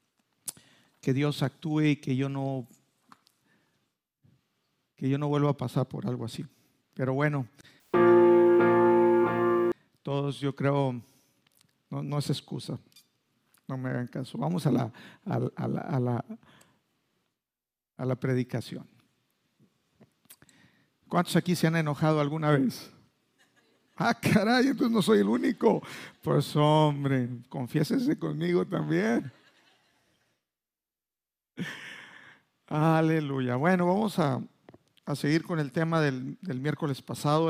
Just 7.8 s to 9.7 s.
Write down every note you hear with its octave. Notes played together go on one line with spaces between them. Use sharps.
A#2 F3 A#3 F4
A#2 F3 A#3 F4
A#2 F3 A#3 F4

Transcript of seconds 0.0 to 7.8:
que Dios actúe y que yo no que yo no vuelva a pasar por algo así. Pero bueno,